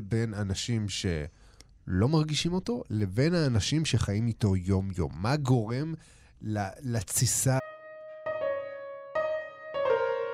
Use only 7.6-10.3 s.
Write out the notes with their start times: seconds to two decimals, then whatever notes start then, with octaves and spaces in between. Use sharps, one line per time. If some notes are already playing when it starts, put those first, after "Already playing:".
Already playing: D#5
8.26 D#5
8.41 C#5
9.15 D#5
9.74 C#5
9.85 C5
9.90 A#4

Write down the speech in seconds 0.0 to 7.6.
בין אנשים שלא מרגישים אותו לבין האנשים שחיים איתו יום-יום? מה גורם לתסיסה